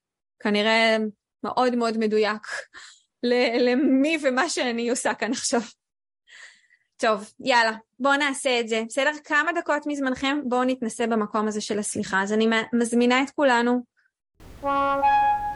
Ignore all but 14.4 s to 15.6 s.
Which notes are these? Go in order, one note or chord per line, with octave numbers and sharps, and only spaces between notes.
C#4
G#5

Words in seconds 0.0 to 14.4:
כנראה מאוד מאוד מדויק למי ומה שאני עושה כאן עכשיו. טוב, יאללה, בואו נעשה את זה. בסדר? כמה דקות מזמנכם, בואו נתנסה במקום הזה של הסליחה. אז אני מזמינה את כולנו,